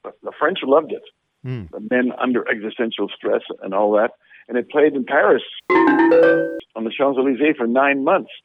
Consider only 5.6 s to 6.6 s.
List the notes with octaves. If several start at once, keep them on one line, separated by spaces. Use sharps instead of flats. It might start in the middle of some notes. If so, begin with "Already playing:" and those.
F#4
E4
D4
E4
B4
C#5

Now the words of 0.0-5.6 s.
the French loved it. Mm. The men under existential stress and all that, and it played in Paris